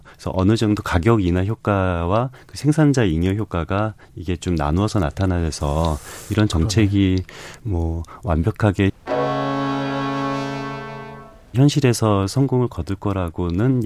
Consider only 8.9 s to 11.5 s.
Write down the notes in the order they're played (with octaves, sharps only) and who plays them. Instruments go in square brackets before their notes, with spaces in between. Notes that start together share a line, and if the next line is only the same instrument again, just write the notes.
[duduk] C#3 [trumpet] A3 [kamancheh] C#4 [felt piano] F#4 B4 D#5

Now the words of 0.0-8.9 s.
그래서 어느 정도 가격 인하 효과와 그 생산자 잉여 효과가 이게 좀 나누어서 나타나서 이런 정책이 뭐 완벽하게